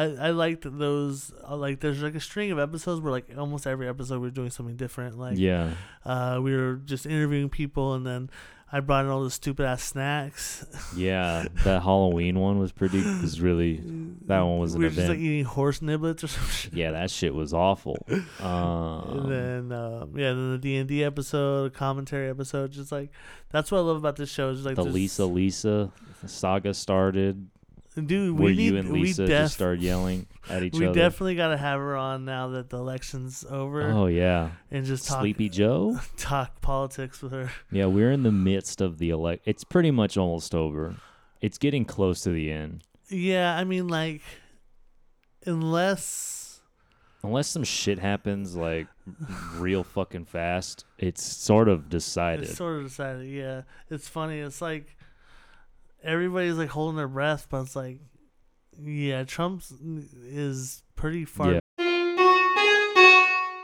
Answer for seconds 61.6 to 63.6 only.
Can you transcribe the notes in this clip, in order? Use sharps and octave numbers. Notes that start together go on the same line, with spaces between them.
F4
F#4
G#4
F#4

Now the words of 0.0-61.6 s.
I, I liked those. uh, Like, there's like a string of episodes where like almost every episode we're doing something different. Like, Yeah, uh, we were just interviewing people, and then I brought in all the stupid ass snacks. yeah. That Halloween one was pretty. Was really that one was an we were just event. like eating horse niblets or something. yeah, that shit was awful. and Um, then um, yeah, then the D and D episode, commentary episode, just like that's what I love about this show. Is like the Lisa Lisa saga started. Dude, we where need you and Lisa we def- just started yelling at each we other. We definitely got to have her on now that the election's over oh yeah, and just talk Sleepy Joe. talk politics with her. Yeah, we're in the midst of the elect. It's pretty much almost over. It's getting close to the end. Yeah, I mean like unless Unless some shit happens like real fucking fast, it's sort of decided. it's sort of decided. Yeah, it's funny. It's like everybody's like holding their breath, but it's like yeah, Trump's is pretty far Yeah.